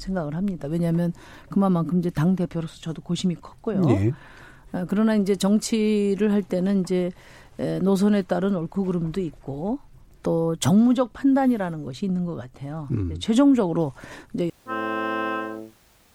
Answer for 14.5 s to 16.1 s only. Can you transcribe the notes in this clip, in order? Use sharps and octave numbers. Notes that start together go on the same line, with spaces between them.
A2 C4